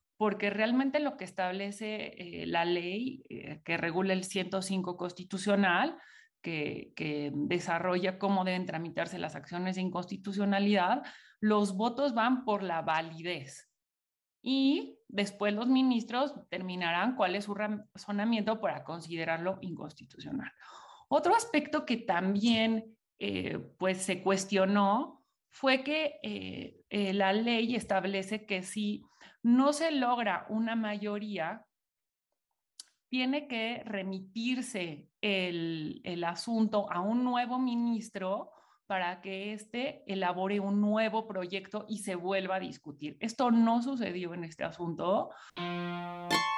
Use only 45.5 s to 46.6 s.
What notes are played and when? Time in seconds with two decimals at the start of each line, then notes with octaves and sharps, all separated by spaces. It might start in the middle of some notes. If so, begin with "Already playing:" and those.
45.58 F3
46.31 A5 C6 C#6